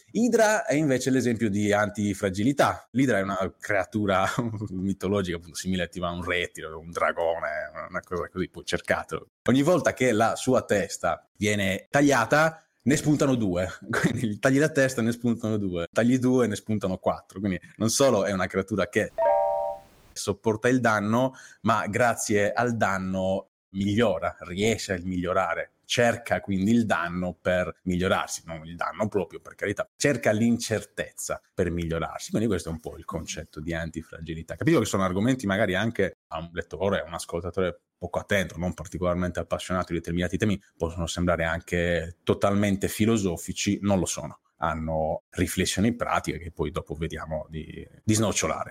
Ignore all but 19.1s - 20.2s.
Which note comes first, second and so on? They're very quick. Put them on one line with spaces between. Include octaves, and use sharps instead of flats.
E5 A#5 D5 G5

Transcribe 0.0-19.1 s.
Idra è invece l'esempio di antifragilità. L'idra è una creatura mitologica, appunto, simile a un rettile, un dragone, una cosa così, poi cercatelo. Ogni volta che la sua testa viene tagliata, ne spuntano due, quindi tagli la testa ne spuntano due, tagli due ne spuntano quattro, quindi non solo è una creatura che